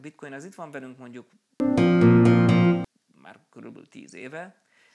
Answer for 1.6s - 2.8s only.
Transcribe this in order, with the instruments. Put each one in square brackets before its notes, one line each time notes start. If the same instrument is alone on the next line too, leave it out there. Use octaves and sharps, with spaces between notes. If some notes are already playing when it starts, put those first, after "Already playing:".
Already playing: [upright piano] C4 D4
[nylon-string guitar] F3
A#2
F3
F3